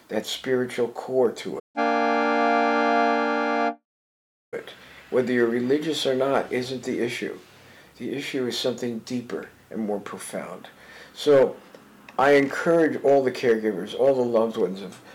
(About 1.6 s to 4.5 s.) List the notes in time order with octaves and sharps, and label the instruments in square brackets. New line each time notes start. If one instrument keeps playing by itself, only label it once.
[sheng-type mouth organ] A#3 D4 F5 G5 G#5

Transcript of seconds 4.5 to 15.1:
it whether you're religious or not isn't the issue. The issue is something deeper and more profound. So I encourage all the caregivers, all the loved ones of